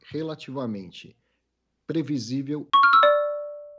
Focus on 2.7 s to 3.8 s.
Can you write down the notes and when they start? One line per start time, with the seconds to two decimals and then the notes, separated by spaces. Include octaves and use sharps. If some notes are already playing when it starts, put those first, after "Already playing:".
2.73 C#6
2.83 F6
2.93 E6
3.03 D5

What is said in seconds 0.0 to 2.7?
relativamente previsível